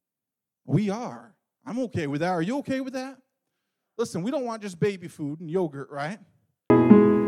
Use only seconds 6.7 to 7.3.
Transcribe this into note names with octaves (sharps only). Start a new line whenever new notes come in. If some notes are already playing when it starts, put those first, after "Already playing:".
Already playing: B2 E4 G#4
G#3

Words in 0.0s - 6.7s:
We are. I'm okay with that. Are you okay with that? Listen, we don't want just baby food and yogurt, right?